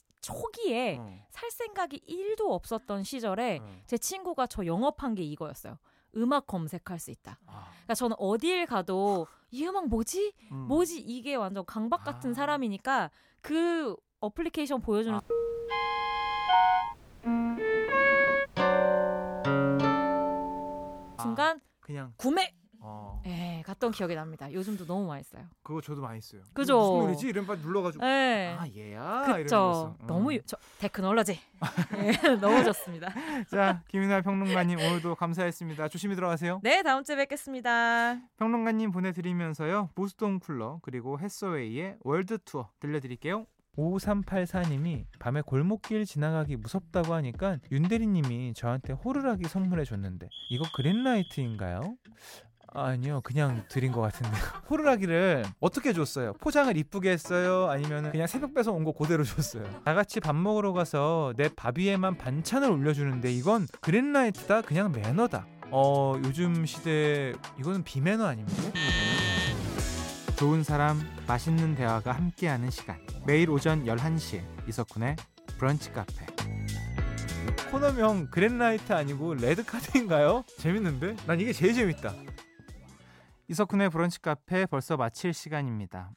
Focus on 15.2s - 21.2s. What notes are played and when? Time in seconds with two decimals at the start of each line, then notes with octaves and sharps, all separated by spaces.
15.30 A#4
15.70 G#5 C6
16.49 F#5 A#5 G7
17.24 A#3
17.61 A4
17.92 C#5
18.57 F#3 D4 C5 D5
19.44 C#3
19.79 D4 A4